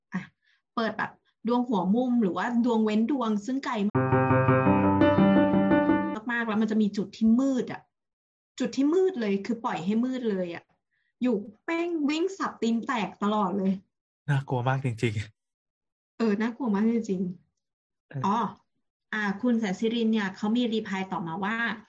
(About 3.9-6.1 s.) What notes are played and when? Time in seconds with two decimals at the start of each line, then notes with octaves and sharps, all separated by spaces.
3.95 C3
4.12 C3
4.30 C3
4.48 C3
4.66 G2
4.83 G2
5.01 D4
5.18 G3
5.36 D4
5.53 G3
5.71 D4
5.89 D4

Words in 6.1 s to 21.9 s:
มากๆ แล้วมันจะมีจุดที่มืดอะจุดที่มืดเลยคือปล่อยให้มืดเลยอะอยู่เป้งวิ่งสับตีนแตกตลอดเลยน่ากลัวมากจริงเออ น่ากลัวมากจริงเออๆอ๋ออ่า คุณแสนสิรินเนี่ยเขามีรีพลายต่อมาว่า